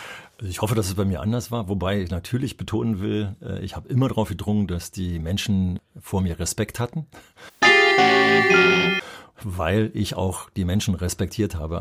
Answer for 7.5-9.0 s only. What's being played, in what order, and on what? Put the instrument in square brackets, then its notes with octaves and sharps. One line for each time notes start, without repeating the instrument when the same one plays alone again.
[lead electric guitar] F4 [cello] G4 [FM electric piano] G#4 [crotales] A6 C7
[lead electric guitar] A2 C#4 [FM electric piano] F#4
[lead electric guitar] F#2 F3 [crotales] F6 D#7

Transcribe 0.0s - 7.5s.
Also ich hoffe, dass es bei mir anders war, wobei ich natürlich betonen will, äh, ich habe immer darauf gedrungen, dass die Menschen vor mir Respekt hatten